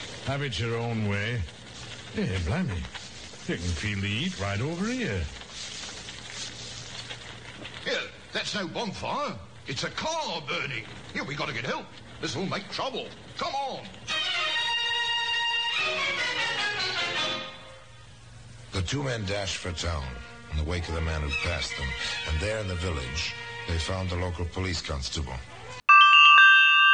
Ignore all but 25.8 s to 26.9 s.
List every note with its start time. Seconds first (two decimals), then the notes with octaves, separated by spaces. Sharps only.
25.89 D6 G6 E7
26.01 G7
26.13 F7
26.25 G7
26.38 D6 G6